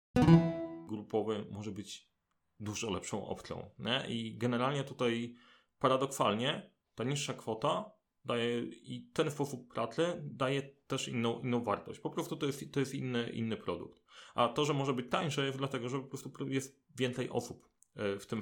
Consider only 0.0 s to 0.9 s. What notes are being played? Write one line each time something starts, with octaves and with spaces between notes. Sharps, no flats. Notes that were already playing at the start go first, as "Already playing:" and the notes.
B3
D#3
E3
E4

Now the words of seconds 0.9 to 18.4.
grupowy może być dużo lepszą opcją. Nie? I generalnie tutaj paradoksalnie ta niższa kwota daje i ten sposób pracy daje też inną, inną wartość. Po prostu to jest, to jest inny, inny produkt. A to, że może być tańsze jest dlatego, że po prostu jest więcej osób e, w tym